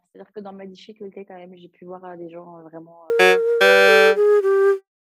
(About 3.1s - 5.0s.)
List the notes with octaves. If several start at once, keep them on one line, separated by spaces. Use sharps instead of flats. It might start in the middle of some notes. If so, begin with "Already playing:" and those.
Already playing: A#4
F#3
G3 B4
A4
G#4
G4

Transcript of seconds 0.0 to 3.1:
C'est-à-dire que dans ma difficulté, quand même, j'ai pu voir euh, des gens euh, vraiment